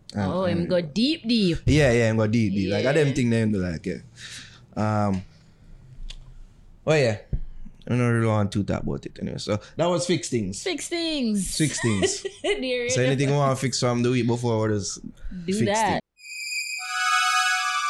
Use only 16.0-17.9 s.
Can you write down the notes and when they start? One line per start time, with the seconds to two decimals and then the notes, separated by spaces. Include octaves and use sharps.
16.16 D7 D#7
16.78 F#5 D#6 E6 F#6 G#6
17.44 D6